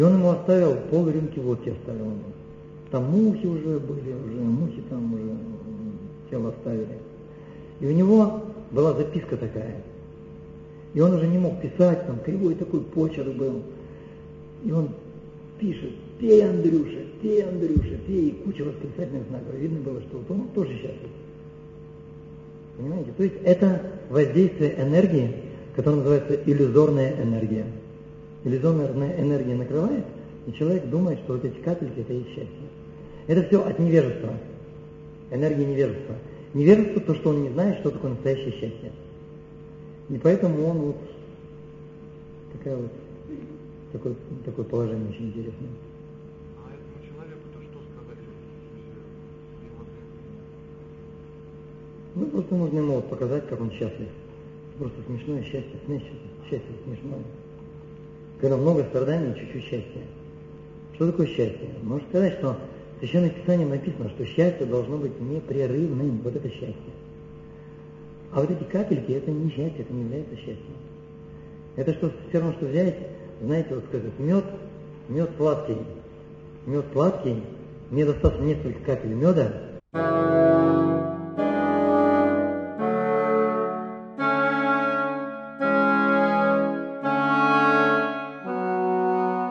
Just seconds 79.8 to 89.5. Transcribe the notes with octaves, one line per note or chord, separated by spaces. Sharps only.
F#2 C#3 E3
F#2 E3 G#3 D4 G#4
D3 F#3 A3
D3 A3 C#4
E3 G#3 C#4
D3 A3 C#4
F#3 B3 F#4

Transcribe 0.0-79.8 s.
он ему оставил пол рюмки водки оставил ему. Там мухи уже были, уже мухи там уже тело оставили. И у него была записка такая. И он уже не мог писать, там кривой такой почерк был. И он пишет, пей, Андрюша, пей, Андрюша, пей, и куча восклицательных знаков. Видно было, что вот он тоже счастлив. Понимаете? То есть это воздействие энергии, которое называется иллюзорная энергия. Иллюзорная энергия накрывает, и человек думает, что вот эти капельки это и счастье. Это все от невежества. Энергия невежества. Невежество то, что он не знает, что такое настоящее счастье. И поэтому он вот такая вот такое, такое положение очень интересное. А этому человеку-то что сказать? Ну, просто нужно ему вот показать, как он счастлив. Просто смешное счастье, счастье, счастье смешное. Когда много страданий, чуть-чуть счастья. Что такое счастье? Можно сказать, что в Священном Писании написано, что счастье должно быть непрерывным. Вот это счастье. А вот эти капельки, это не счастье, это не является счастьем. Это что, все равно, что взять, знаете, вот сказать, мед, мед сладкий, мед сладкий, мне достаточно несколько капель меда,